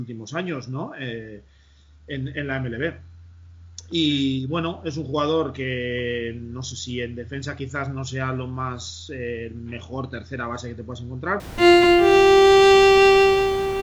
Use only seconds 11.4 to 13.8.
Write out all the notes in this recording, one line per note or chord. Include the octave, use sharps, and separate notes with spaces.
F4
G4